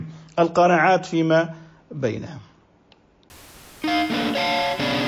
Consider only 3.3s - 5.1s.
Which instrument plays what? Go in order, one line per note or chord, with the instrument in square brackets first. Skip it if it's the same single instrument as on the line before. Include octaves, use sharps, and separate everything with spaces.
[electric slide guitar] D#4 F5
A3 A#3 D4 B4
C#5 F5 A5
C#3 B3 C#4 D4 G#4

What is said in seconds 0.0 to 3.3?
القناعات فيما بينها.